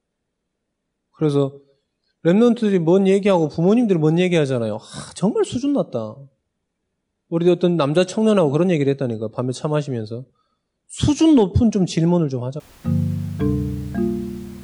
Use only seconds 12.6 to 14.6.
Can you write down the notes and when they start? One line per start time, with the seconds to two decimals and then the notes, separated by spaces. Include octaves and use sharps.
12.84 G2 D3 F3 A#3
13.39 D2 C3 G3 D4 A4
13.95 G3 A#3 F4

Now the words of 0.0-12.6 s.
그래서 랩런트들이 뭔 얘기하고 부모님들이 뭔 얘기하잖아요. 아, 정말 수준 낮다. 우리 어떤 남자 청년하고 그런 얘기를 했다니까. 밤에 차 마시면서. 수준 높은 좀 질문을 좀 하자,